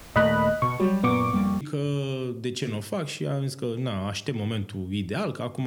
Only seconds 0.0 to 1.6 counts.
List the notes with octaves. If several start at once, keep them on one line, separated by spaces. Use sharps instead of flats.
D#2 A#2 A3 D#5 B5 F#6
B2 C#6
F#3 G3
F#2 A#2 B3 C#6 D6
F2 G3 A#3